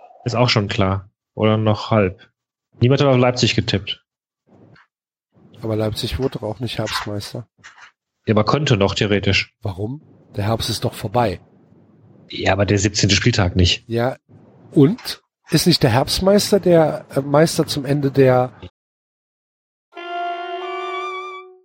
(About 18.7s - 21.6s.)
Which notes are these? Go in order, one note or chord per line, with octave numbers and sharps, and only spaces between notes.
F4 F#4 F5
D6